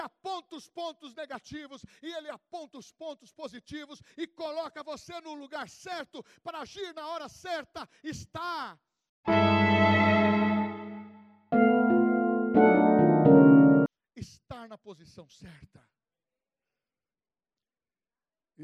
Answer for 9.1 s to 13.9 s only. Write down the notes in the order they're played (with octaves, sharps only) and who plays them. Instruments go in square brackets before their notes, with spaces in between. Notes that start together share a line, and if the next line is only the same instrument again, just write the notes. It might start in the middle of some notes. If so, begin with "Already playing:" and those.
[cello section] G2 E5 [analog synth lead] G#3 [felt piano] E4 [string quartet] A4
[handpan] A3 B3 F5
F4
F#3 A3 D4 D#4 A4 F#5
D#4
D#3 F4
C#3 G3 C#4 A#4